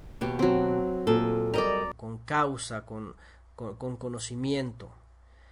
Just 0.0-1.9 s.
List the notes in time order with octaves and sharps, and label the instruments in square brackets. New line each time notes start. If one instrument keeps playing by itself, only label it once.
[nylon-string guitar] D#2 B2 G4
[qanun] F#3 C4
[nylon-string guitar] A#2 G#4 A4
[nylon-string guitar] G3 A#4 D#5 [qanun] D5 A#5